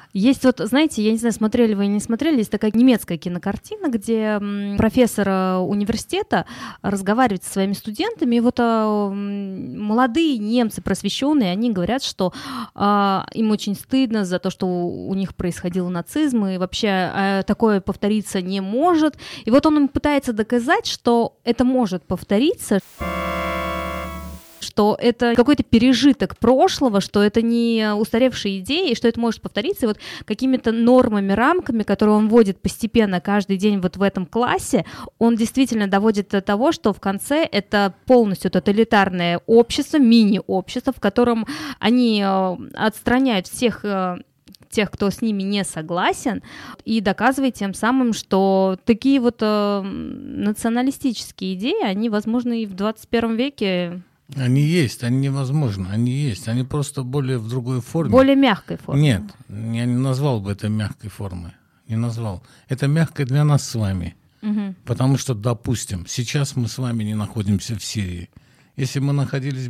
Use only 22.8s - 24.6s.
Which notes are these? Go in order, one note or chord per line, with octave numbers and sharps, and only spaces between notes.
D2 F3 F#3 E4 C5 D5 F5 C#6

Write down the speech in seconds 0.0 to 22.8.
Есть вот, знаете, я не знаю, смотрели вы или не смотрели, есть такая немецкая кинокартина, где профессор э, университета разговаривает со своими студентами, и вот э, молодые немцы просвещенные, они говорят, что э, им очень стыдно за то, что у них происходил нацизм, и вообще э, такое повториться не может. И вот он им пытается доказать, что это может повториться,